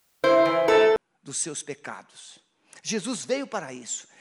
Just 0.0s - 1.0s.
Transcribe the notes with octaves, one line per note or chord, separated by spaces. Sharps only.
E4 C5
E3
A3 A4